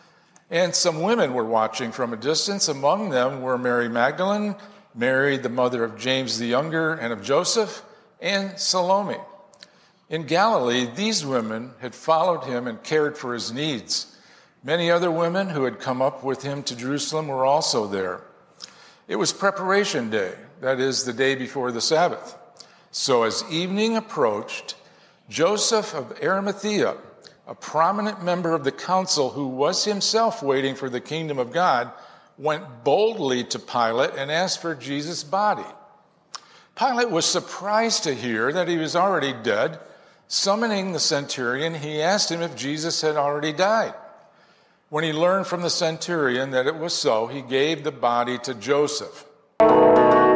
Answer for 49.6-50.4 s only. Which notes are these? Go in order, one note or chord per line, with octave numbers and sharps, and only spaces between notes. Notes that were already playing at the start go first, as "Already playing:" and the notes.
Already playing: D#3 A3 E4
B2
B2
F#4